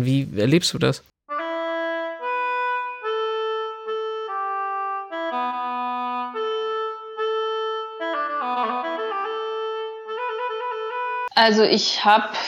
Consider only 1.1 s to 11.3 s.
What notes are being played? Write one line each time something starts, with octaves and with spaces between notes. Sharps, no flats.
D4
E4
B4
A4
A4
G4
E4
B3
B3
A4
A4
E4
D4
D4
B3
B3
A3
B3
E4
A4
G4
A4
A4
B4
A4
B4
A4
B4
A4
B4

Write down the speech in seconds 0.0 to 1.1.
Wie erlebst du das?